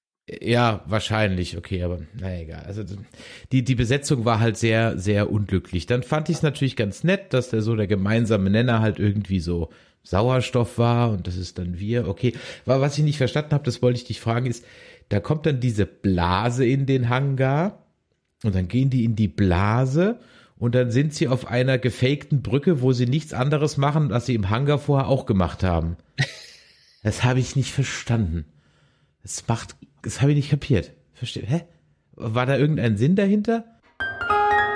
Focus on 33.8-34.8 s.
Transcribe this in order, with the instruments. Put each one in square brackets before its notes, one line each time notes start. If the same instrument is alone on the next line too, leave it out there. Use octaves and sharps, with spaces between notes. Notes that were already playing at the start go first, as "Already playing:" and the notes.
[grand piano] G6
F6
[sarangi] G#4 [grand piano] D#6
[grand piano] A#6
G#6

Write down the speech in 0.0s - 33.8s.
Ja, wahrscheinlich, okay, aber na egal. Also die, die Besetzung war halt sehr, sehr unglücklich. Dann fand ich es natürlich ganz nett, dass der so der gemeinsame Nenner halt irgendwie so Sauerstoff war und das ist dann wir. Okay, aber was ich nicht verstanden habe, das wollte ich dich fragen, ist, da kommt dann diese Blase in den Hangar und dann gehen die in die Blase und dann sind sie auf einer gefakten Brücke, wo sie nichts anderes machen, als sie im Hangar vorher auch gemacht haben. Das habe ich nicht verstanden. Das macht, das habe ich nicht kapiert. Verstehe. Hä? War da irgendein Sinn dahinter?